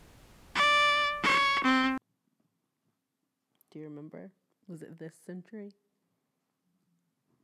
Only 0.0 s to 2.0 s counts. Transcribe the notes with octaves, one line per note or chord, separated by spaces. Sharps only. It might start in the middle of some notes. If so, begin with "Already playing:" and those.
D5
C#5
C4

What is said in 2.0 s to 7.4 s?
Do you remember? Was it this century?